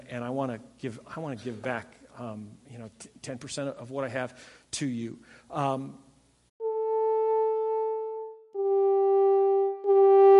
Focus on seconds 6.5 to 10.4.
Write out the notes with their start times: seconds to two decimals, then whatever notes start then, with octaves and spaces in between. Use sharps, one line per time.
6.62 A4
8.56 G4
9.87 G4